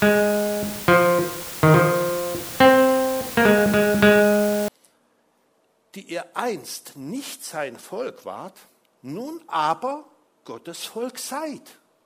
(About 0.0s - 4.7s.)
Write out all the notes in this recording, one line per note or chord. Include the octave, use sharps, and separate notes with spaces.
G#3
F3
D#3
F3
C4
A#3
G#3
G#3
G#3